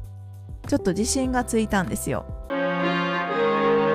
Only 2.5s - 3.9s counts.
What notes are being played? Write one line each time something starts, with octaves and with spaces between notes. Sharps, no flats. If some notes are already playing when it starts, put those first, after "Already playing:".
Already playing: F3 C#4
F4
D#3 G#3 C#4 G#4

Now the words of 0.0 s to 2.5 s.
ちょっと自信がついたんですよ。